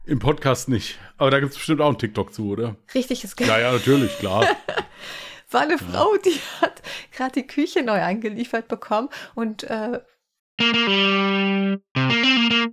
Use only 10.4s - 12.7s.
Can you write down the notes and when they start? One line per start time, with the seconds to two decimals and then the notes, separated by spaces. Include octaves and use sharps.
10.60 A#3
10.74 A#3
10.87 G3
11.96 C3
12.10 A#3
12.23 C4
12.37 A#3
12.51 A#3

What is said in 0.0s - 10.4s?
im Podcast nicht. Aber da gibt's bestimmt auch einen TikTok zu, oder? Richtig, es Ja, ja, natürlich, klar. war eine Frau, die hat gerade die Küche neu angeliefert bekommen und äh,